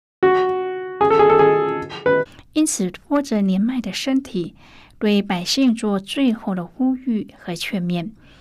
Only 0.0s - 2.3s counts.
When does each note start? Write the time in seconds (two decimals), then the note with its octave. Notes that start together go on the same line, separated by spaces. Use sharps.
0.23 F#4
1.01 G#4
1.10 A4
1.19 G#4
1.30 A4
1.39 G#4
2.06 B4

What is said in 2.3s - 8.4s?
因此拖着年迈的身体，对百姓做最后的呼吁和劝勉，